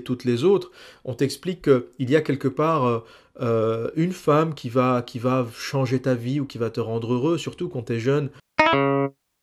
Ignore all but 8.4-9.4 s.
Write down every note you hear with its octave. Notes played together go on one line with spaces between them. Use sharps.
D#4
E4
C#3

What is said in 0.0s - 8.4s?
toutes les autres, on t'explique qu'il y a quelque part euh, une femme qui va, qui va changer ta vie ou qui va te rendre heureux, surtout quand tu es jeune,